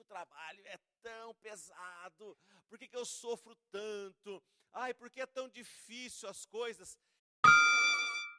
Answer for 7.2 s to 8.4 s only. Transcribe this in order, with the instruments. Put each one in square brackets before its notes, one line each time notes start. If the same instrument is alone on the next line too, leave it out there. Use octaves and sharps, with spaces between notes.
[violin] D6 [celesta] D#6 F6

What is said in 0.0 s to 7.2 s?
o trabalho é tão pesado, por que, que eu sofro tanto, ai, por que é tão difícil as coisas.